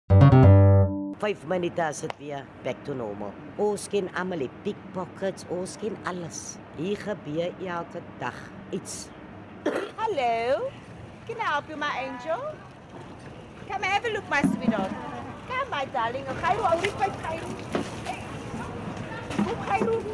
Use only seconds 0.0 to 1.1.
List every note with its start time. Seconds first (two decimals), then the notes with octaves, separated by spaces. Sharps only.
0.10 G2
0.21 C#3
0.32 C3
0.43 G2